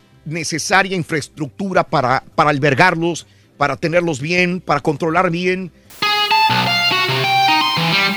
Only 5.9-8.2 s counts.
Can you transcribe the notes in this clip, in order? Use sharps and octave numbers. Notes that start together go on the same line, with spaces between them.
G#4
A5
B1
F5
F#4
C3
G5
D#4
C6
E3
G3